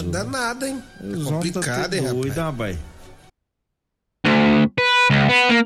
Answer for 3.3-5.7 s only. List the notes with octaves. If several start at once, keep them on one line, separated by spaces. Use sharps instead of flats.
D2
B4
C#2
B3
A#3